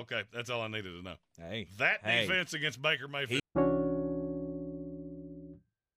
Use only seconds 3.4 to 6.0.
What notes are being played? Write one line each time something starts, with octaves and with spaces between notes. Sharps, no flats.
C2 E3 C#4 D4 F#4 C#5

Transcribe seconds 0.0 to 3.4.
Okay, that's all I needed to know. hey, That hey, defense against Baker Mayfield.